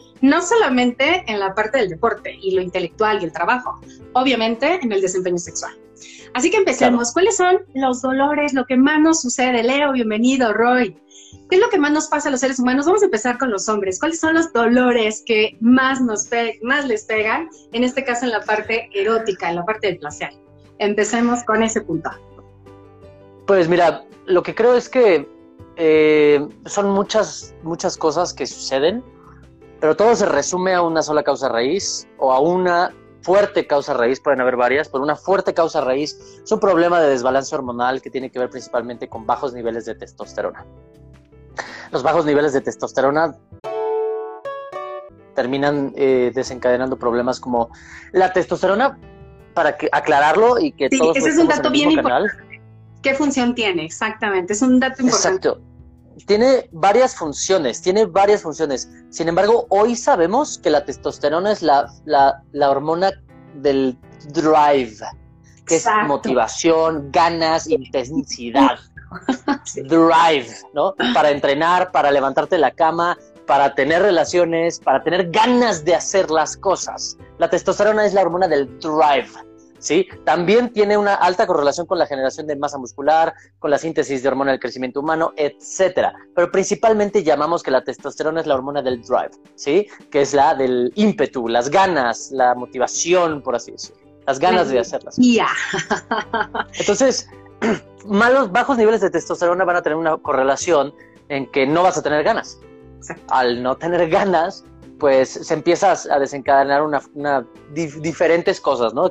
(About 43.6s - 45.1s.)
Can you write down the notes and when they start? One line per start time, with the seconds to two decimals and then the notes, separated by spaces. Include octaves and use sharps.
43.64 E4 F#4 A4
44.45 C#5
44.72 F#4 D5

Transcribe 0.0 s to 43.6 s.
no solamente en la parte del deporte y lo intelectual y el trabajo, obviamente en el desempeño sexual. Así que empecemos. ¿Cuáles son los dolores, lo que más nos sucede? Leo, bienvenido, Roy. ¿Qué es lo que más nos pasa a los seres humanos? Vamos a empezar con los hombres. ¿Cuáles son los dolores que más, nos más les pegan? En este caso, en la parte erótica, en la parte del placer. Empecemos con ese punto. Pues mira, lo que creo es que eh, son muchas, muchas cosas que suceden, pero todo se resume a una sola causa raíz o a una fuerte causa raíz, pueden haber varias, pero una fuerte causa raíz es un problema de desbalance hormonal que tiene que ver principalmente con bajos niveles de testosterona. Los bajos niveles de testosterona